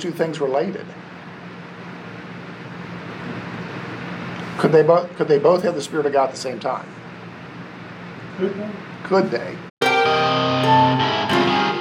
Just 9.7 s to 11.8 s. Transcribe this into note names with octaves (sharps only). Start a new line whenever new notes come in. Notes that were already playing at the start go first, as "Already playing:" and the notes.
G4 A#4 C5 G5
C3 D#5
A4
G#2 E4
E2 C#3 G3 C4 F4
D#3 G#4